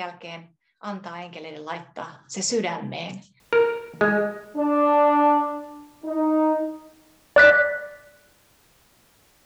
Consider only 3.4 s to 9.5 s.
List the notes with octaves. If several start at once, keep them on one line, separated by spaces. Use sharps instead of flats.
A#4
G#3
D4
D#4
D5 F#6 B6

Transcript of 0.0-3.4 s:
jälkeen antaa enkeleille laittaa se sydämeen,